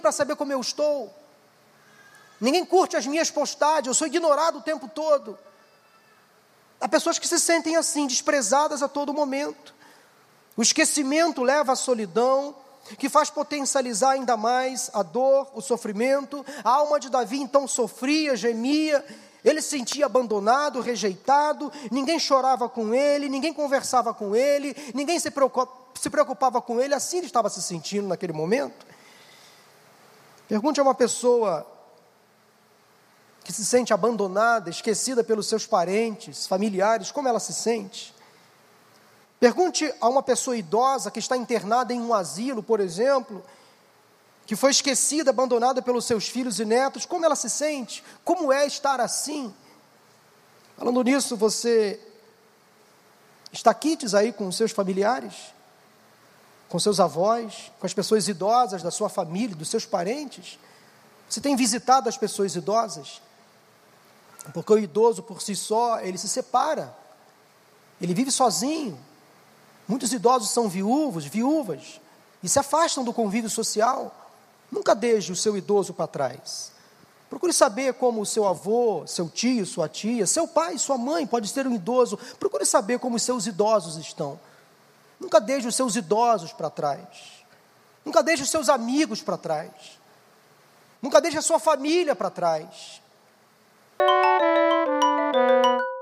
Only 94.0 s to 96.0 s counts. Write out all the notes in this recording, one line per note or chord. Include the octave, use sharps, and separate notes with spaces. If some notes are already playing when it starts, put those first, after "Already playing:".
Already playing: F#4 D5
C6
A5
E4 D5
D5
C6
D4 C5
B5
E5
B3 C5
C5
B5
F#6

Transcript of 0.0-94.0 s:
para saber como eu estou. Ninguém curte as minhas postagens. Eu sou ignorado o tempo todo. Há pessoas que se sentem assim, desprezadas a todo momento. O esquecimento leva à solidão, que faz potencializar ainda mais a dor, o sofrimento. A alma de Davi então sofria, gemia, ele se sentia abandonado, rejeitado, ninguém chorava com ele, ninguém conversava com ele, ninguém se preocupava com ele, assim ele estava se sentindo naquele momento. Pergunte a uma pessoa que se sente abandonada, esquecida pelos seus parentes, familiares, como ela se sente. Pergunte a uma pessoa idosa que está internada em um asilo, por exemplo, que foi esquecida, abandonada pelos seus filhos e netos, como ela se sente? Como é estar assim? Falando nisso, você está quites aí com seus familiares, com seus avós, com as pessoas idosas da sua família, dos seus parentes? Você tem visitado as pessoas idosas? Porque o idoso por si só, ele se separa, ele vive sozinho. Muitos idosos são viúvos, viúvas, e se afastam do convívio social. Nunca deixe o seu idoso para trás. Procure saber como o seu avô, seu tio, sua tia, seu pai, sua mãe pode ser um idoso. Procure saber como os seus idosos estão. Nunca deixe os seus idosos para trás. Nunca deixe os seus amigos para trás. Nunca deixe a sua família para trás.